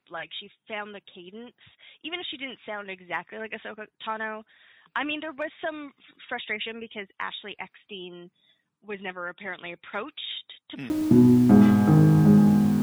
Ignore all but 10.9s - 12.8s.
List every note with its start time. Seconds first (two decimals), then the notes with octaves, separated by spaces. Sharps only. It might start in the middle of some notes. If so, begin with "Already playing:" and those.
Already playing: D#4
11.11 B2
11.49 G#2
11.87 D#3
12.25 G#3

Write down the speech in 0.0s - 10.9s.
Like, she found the cadence, even if she didn't sound exactly like Ahsoka Tano. I mean, there was some frustration because Ashley Eckstein was never apparently approached to Hmm.